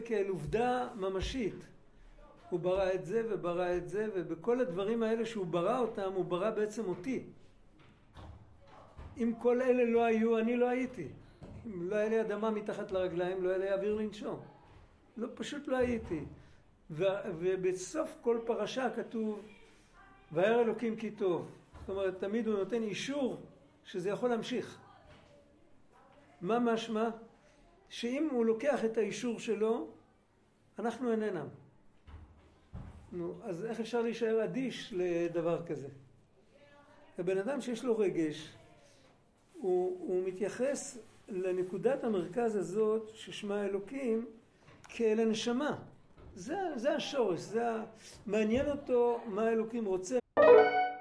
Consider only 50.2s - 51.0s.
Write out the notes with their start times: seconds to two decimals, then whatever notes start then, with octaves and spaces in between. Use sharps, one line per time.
50.37 D5
50.42 D#5
50.47 B4
50.53 A4
50.58 F#5